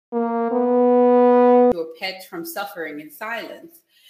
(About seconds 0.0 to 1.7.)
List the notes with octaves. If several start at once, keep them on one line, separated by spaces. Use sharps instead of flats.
A#3
B3